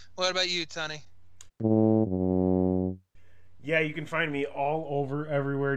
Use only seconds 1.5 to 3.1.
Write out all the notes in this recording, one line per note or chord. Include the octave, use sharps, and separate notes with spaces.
A2
F#2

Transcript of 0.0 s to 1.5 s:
What about you, Tony?